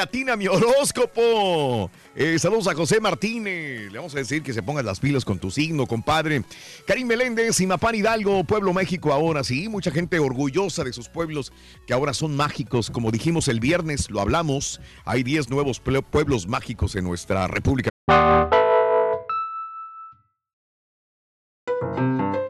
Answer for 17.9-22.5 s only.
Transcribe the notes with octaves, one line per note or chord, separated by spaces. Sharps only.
D#2 G4 D5 F#5 C6 D#6
A4 B4 E5 B5
E6
B4
F#1
C3
G2
C5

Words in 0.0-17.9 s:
atina mi horóscopo. Eh, saludos a José Martínez. Le vamos a decir que se pongan las pilas con tu signo, compadre. Karim Meléndez, Imapán Hidalgo, Pueblo México ahora, sí. Mucha gente orgullosa de sus pueblos que ahora son mágicos. Como dijimos el viernes, lo hablamos. Hay 10 nuevos pueblos mágicos en nuestra República